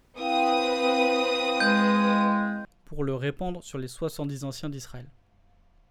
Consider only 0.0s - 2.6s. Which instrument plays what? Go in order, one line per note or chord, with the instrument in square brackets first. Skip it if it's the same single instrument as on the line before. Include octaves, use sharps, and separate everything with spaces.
[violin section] C4 B4 D#6 [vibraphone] E4 F5 G5
[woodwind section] G#3 [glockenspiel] G6